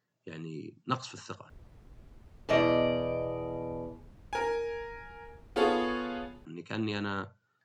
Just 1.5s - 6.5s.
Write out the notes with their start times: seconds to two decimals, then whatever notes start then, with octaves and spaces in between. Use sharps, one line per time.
2.49 E2 B2 D5 D#5
4.33 A#4 G#5
5.56 B3 F4 G#4 A4 C#5